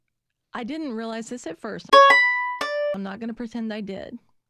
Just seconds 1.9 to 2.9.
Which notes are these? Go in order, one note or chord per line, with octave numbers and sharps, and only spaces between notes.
C#5
B5
D5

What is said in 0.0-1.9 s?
I didn't realize this at first.